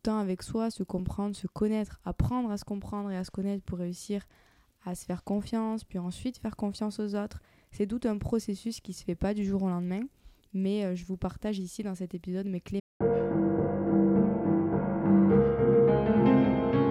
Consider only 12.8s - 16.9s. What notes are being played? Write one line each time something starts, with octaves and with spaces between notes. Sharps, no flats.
G1 A#3
G2 E3 G3
G1
G2 E3 G3
G1 A3
G2 E3 G3
G1
G2 E3 G3
C#2 A#3
C3 F3 A#3
A#3
C#2 G#3
A3
C3 F3
C4
C#2 C4
C3 C#4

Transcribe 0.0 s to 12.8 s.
temps avec soi, se comprendre, se connaître, apprendre à se comprendre et à se connaître pour réussir à se faire confiance, puis ensuite faire confiance aux autres. C'est tout un processus qui se fait pas du jour au lendemain, mais euh, je vous partage ici dans cet épisode mes clés,